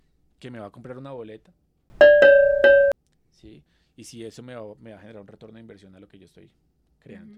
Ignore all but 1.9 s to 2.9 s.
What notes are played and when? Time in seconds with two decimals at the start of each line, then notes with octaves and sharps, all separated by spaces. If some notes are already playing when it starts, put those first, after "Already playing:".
2.01 D5
2.22 C#5
2.64 C#5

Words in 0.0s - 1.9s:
que me va a comprar una boleta,